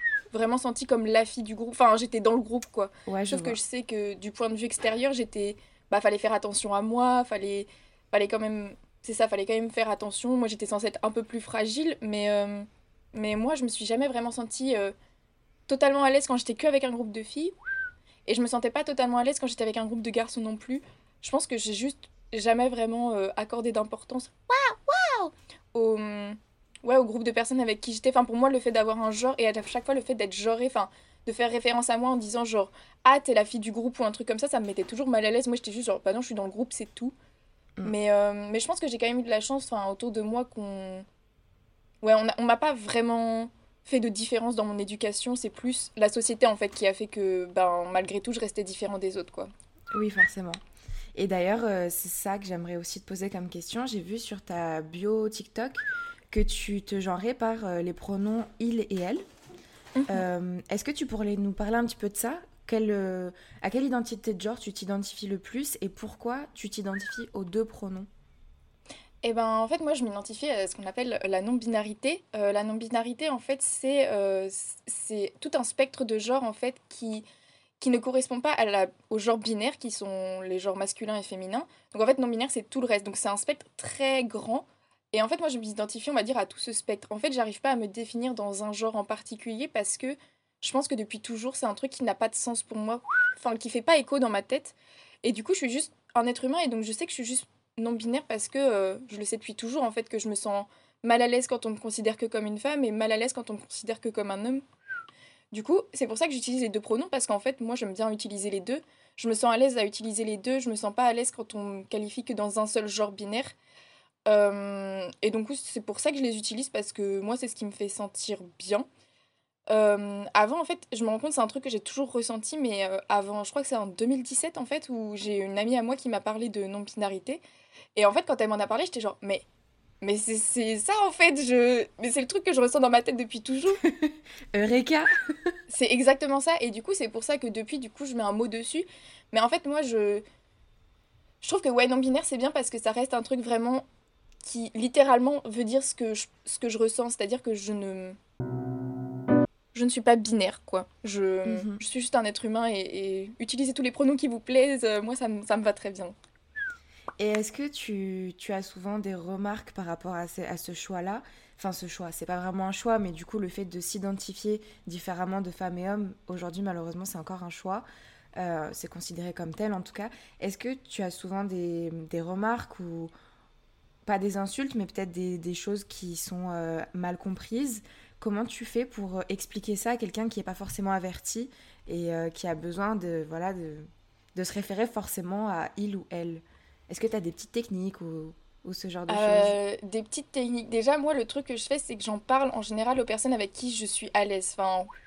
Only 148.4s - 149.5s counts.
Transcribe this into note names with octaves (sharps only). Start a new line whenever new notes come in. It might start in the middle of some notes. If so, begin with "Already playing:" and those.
Already playing: C2 B2
B2 B3 D4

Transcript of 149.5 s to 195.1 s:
Je ne suis pas binaire, quoi. Je, mhm. je suis juste un être humain et, et utiliser tous les pronoms qui vous plaisent, euh, moi, ça, ça me va très bien. Et est-ce que tu, tu, as souvent des remarques par rapport à ce, à ce choix-là? Enfin, ce choix, c'est pas vraiment un choix, mais du coup, le fait de s'identifier différemment de femmes et hommes, aujourd'hui, malheureusement, c'est encore un choix. Euh, c'est considéré comme tel, en tout cas. Est-ce que tu as souvent des, des, remarques ou pas des insultes, mais peut-être des, des, choses qui sont euh, mal comprises? Comment tu fais pour euh, expliquer ça à quelqu'un qui n'est pas forcément averti et qui a besoin de, voilà, de, de se référer forcément à il ou elle? Est-ce que tu as des petites techniques ou, ou ce genre de euh, choses Des petites techniques. Déjà, moi, le truc que je fais, c'est que j'en parle en général aux personnes avec qui je suis à l'aise. Enfin,